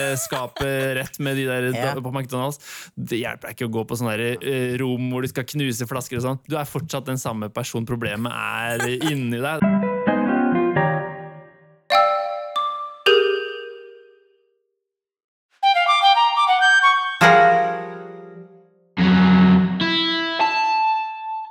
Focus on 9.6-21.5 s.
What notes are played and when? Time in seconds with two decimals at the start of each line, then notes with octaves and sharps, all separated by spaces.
9.62 G3 E5
9.83 B4
10.07 G#3 B3 D#4 C5 D#5 G#5
10.26 B3 C#4 F4 G4
10.52 F3 F4
10.76 D#3 G4 C#5 D5 G5 A#5
11.90 D5 F5 G5 E6
12.56 D6
13.06 G4 G#4 A#4 G6 D#7
15.62 G5
15.75 F5
15.87 D6
16.02 G5
16.15 A#5
16.35 D6
16.48 F#5
16.60 G6
16.82 C#6
17.21 F3 G3 G#4 A#4 C#5 F#5
18.99 F2 F#3
19.81 E4
20.41 A5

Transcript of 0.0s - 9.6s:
skapet rett med de der Ja. på McDonald's. Det hjelper deg ikke å gå på sånne der, eh, rom hvor du skal knuse flasker og sånn. Du er fortsatt den samme person. Problemet er inni deg.